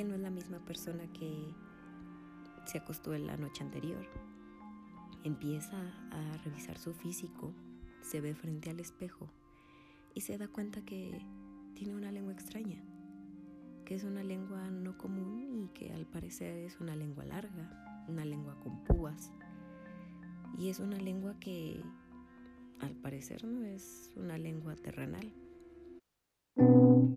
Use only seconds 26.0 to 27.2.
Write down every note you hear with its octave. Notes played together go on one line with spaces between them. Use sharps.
B2 B3 C4 D4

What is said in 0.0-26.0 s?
no es la misma persona que se acostó en la noche anterior. Empieza a revisar su físico, se ve frente al espejo y se da cuenta que tiene una lengua extraña, que es una lengua no común y que al parecer es una lengua larga, una lengua con púas. Y es una lengua que al parecer no es una lengua terrenal.